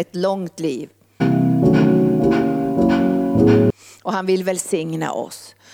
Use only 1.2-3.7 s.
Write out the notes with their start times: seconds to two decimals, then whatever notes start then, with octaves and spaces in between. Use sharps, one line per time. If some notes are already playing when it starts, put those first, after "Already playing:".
Already playing: C3 E3 G3 A#3
1.62 D#3 F#3 A3 C#4 F#4
2.19 A#3 C#4 E4 G4
2.77 F#3 A#3 C#4 E4
3.35 A2 F#3 B3 E4 G#4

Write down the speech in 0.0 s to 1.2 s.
Ett långt liv.